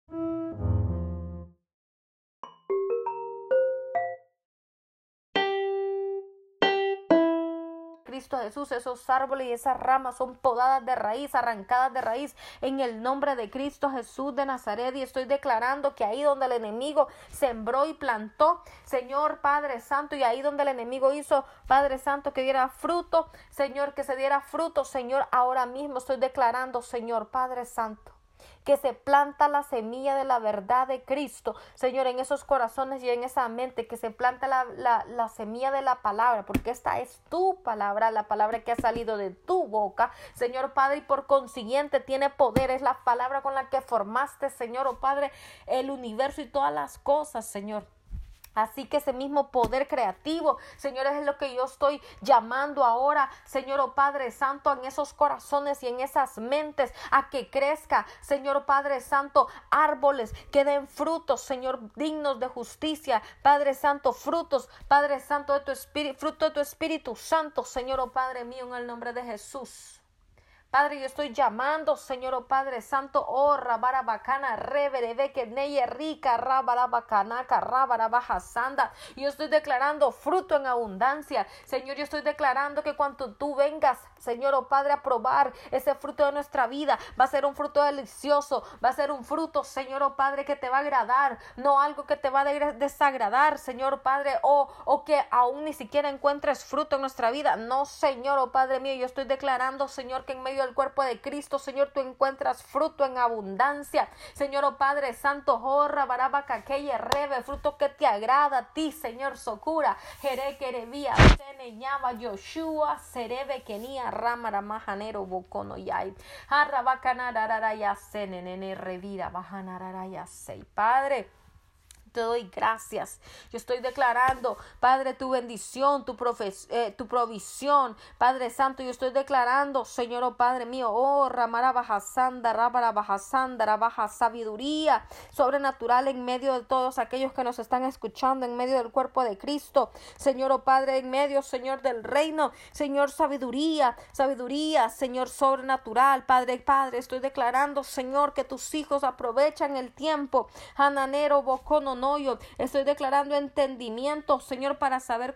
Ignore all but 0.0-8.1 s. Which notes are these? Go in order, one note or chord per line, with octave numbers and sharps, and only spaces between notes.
E4
E2 G#2
F3
C6
G4
A#4
A#5
C5
F5
G4
G4
E4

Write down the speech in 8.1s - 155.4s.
Cristo Jesús esos árboles y esas ramas son podadas de raíz, arrancadas de raíz en el nombre de Cristo Jesús de Nazaret. Y estoy declarando que ahí donde el enemigo sembró y plantó, Señor Padre Santo, y ahí donde el enemigo hizo, Padre Santo, que diera fruto, Señor, que se diera fruto, Señor, ahora mismo estoy declarando, Señor Padre Santo que se planta la semilla de la verdad de Cristo, Señor, en esos corazones y en esa mente, que se planta la, la, semilla de la palabra, porque esta es tu palabra, la palabra que ha salido de tu boca, Señor Padre, y por consiguiente tiene poder, es la palabra con la que formaste, Señor, oh Padre, el universo y todas las cosas, Señor. Así que ese mismo poder creativo, Señor, es lo que yo estoy llamando ahora, Señor oh Padre Santo, en esos corazones y en esas mentes, a que crezca, Señor oh Padre Santo, árboles que den frutos, Señor, dignos de justicia, Padre Santo, frutos, Padre Santo de tu Espíritu, fruto de tu Espíritu Santo, Señor oh Padre mío, en el nombre de Jesús. Padre, yo estoy llamando, Señor, oh Padre Santo, oh Rabarabacana, Reverebe, que Neye Rica, Rabarabacanaca, Rabarabajasanda. Yo estoy declarando fruto en abundancia. Señor, yo estoy declarando que cuando tú vengas, Señor, oh Padre, a probar ese fruto de nuestra vida, va a ser un fruto delicioso, va a ser un fruto, Señor, oh Padre, que te va a agradar, no algo que te va a desagradar, Señor Padre, o, o que aún ni siquiera encuentres fruto en nuestra vida. No, Señor, oh Padre mío, yo estoy declarando, Señor, que en medio del cuerpo de Cristo, Señor, tú encuentras fruto en abundancia. Señor, oh Padre Santo, jorra, baraba, caqueye, rebe, fruto que te agrada a ti, Señor, socura. Jere, querevía, sene, ñaba, Yoshua, serebe, kenia, ramara, majanero, bocono, yay. Arra, bacanarara, ya, sene, nene, revira, bajanarara, ya, sei. Padre, te doy gracias. Yo estoy declarando, Padre, tu bendición, tu, eh, tu provisión. Padre Santo, yo estoy declarando, Señor, oh Padre mío, oh Ramara Bajasanda, Rábara Bajasanda, Baja sabiduría sobrenatural en medio de todos aquellos que nos están escuchando, en medio del cuerpo de Cristo. Señor, oh Padre, en medio, Señor, del reino. Señor, sabiduría, sabiduría, Señor, sobrenatural. Padre, Padre, estoy declarando, Señor, que tus hijos aprovechan el tiempo. Hananero, Bocono, Estoy declarando entendimiento, Señor, para saber